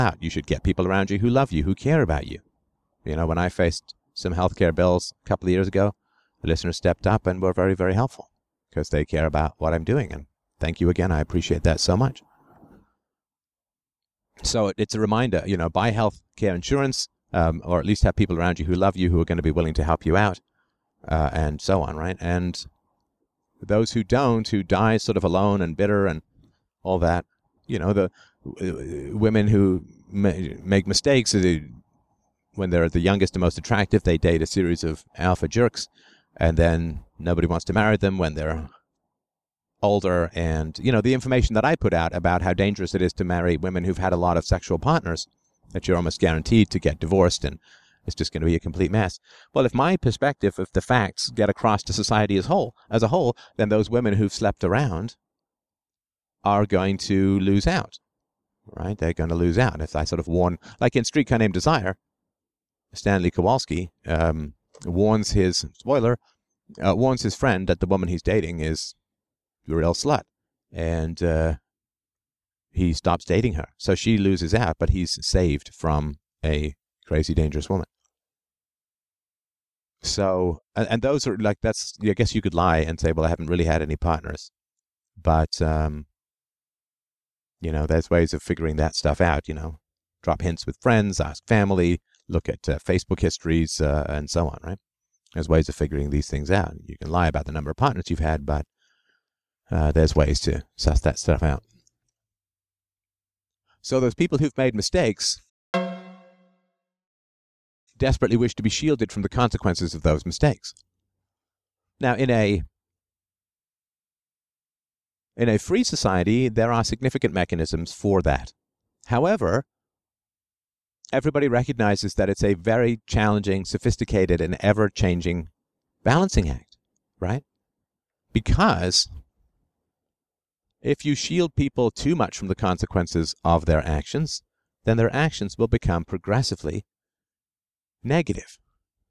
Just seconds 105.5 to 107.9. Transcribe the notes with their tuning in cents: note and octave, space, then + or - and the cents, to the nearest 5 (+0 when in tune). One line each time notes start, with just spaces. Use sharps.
F#3 +0 C5 +45 F5 -40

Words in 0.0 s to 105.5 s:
out. You should get people around you who love you, who care about you. You know, when I faced some healthcare bills a couple of years ago, the listeners stepped up and were very, very helpful because they care about what I'm doing. And thank you again. I appreciate that so much. So it's a reminder, you know, buy health care insurance, um, or at least have people around you who love you, who are going to be willing to help you out, uh, and so on, right? And those who don't, who die sort of alone and bitter and all that, you know, the uh, women who ma- make mistakes, uh, when they're the youngest and most attractive, they date a series of alpha jerks, and then nobody wants to marry them when they're older. And, you know, the information that I put out about how dangerous it is to marry women who've had a lot of sexual partners, that you're almost guaranteed to get divorced and it's just going to be a complete mess. Well, if my perspective, if the facts get across to society as whole, as a whole, then those women who've slept around are going to lose out, right? They're going to lose out. If I sort of warn, like in Streetcar Named Desire, Stanley Kowalski um, warns his spoiler, uh, warns his friend that the woman he's dating is a real slut, and uh, he stops dating her. So she loses out, but he's saved from a crazy dangerous woman. So, and, those are like that's. I guess you could lie and say, "Well, I haven't really had any partners," but um, you know, there's ways of figuring that stuff out. You know, drop hints with friends, ask family, look at uh, Facebook histories, uh, and so on. Right? There's ways of figuring these things out. You can lie about the number of partners you've had, but uh, there's ways to suss that stuff out. So those people who've made mistakes